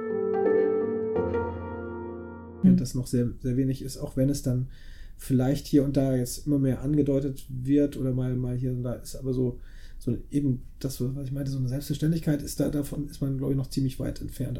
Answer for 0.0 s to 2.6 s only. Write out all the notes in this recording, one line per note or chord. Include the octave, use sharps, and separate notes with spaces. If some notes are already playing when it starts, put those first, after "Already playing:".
Already playing: A#3 A4
G3
G4
D4 A4
A#3
F2 A#4
A#4